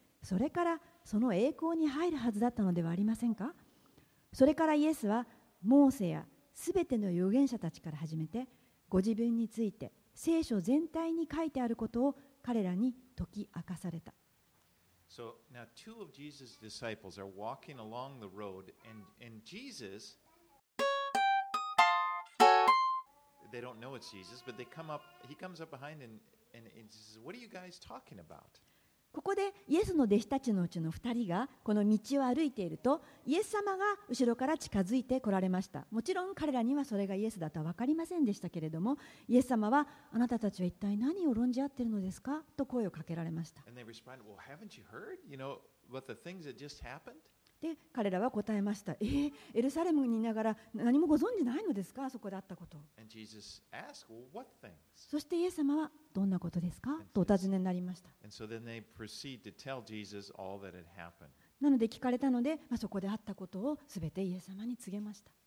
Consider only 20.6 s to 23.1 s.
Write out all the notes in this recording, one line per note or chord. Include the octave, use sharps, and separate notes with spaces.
C#5
G5
D#6
F5 A5 C6 D#6
F#4 A4 C#5 G#5
C6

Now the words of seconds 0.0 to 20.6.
それからその栄光に入るはずだったのではありませんか？それからイエスはモーセやすべての預言者たちから始めてご自分について聖書全体に書いてあることを彼らに解き明かされた。So now two of Jesus' disciples are walking along the road, and, and Jesus,